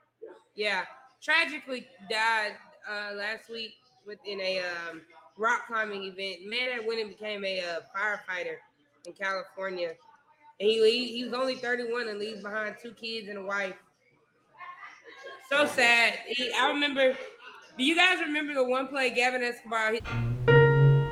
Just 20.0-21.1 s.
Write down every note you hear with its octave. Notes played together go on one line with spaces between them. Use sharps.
A#2
B2
C#3 A#4
C#3